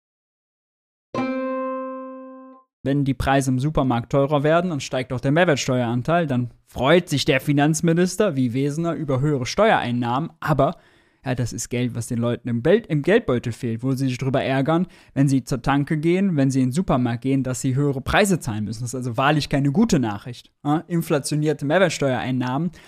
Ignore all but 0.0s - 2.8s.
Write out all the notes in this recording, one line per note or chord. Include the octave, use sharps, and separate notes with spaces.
C4 C5